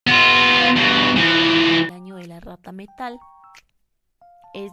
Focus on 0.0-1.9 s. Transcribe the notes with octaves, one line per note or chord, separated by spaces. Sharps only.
B3 F4
G2 B2
E3 F3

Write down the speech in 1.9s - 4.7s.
año de la rata metal, es